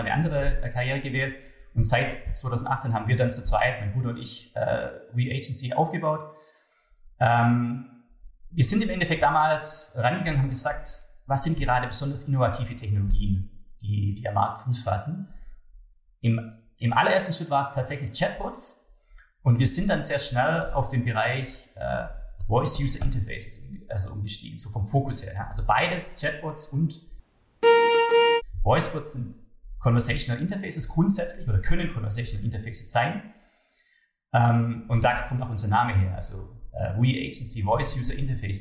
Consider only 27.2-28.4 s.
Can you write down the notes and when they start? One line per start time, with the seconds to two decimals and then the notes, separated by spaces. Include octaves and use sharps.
27.64 A#4
28.11 A#4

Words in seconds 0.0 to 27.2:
eine andere äh, Karriere gewählt und seit 2018 haben wir dann zu zweit, mein Bruder und ich, äh, We Agency aufgebaut. Ähm, wir sind im Endeffekt damals rangegangen und haben gesagt, was sind gerade besonders innovative Technologien, die, die am Markt Fuß fassen. Im, Im allerersten Schritt war es tatsächlich Chatbots und wir sind dann sehr schnell auf den Bereich äh, Voice-User Interfaces also umgestiegen, so vom Fokus her. Ja. Also beides, Chatbots und